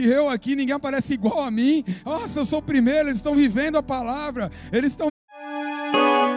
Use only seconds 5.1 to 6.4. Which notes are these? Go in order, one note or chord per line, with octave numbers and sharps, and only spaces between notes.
D4 G#5
B3 G#4 C#5